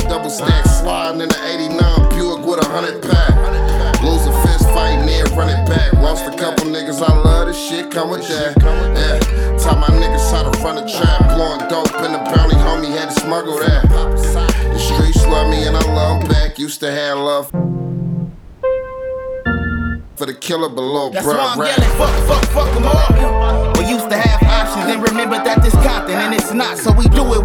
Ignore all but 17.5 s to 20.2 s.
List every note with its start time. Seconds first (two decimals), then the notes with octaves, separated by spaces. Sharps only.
17.54 C3 D#3 F3
18.63 C5
19.45 B1 E2 A#3 F6 A6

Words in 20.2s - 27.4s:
for the killer below, That's bruh. why I'm rap. yelling fuck, fuck, fuck 'em all. We used to have options, then remember that this Compton and it's not, so we do it